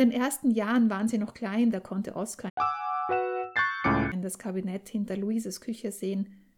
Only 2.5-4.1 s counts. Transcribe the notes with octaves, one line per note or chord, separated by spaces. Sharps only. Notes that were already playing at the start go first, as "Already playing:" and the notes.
F#5 G#5 D6 E6
F#4 B4 F#5 E7
C#6 F#6 G6 A6 C7
C#2 A2 C#4 D6 C#7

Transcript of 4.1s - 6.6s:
in das Kabinett hinter Luises Küche sehen,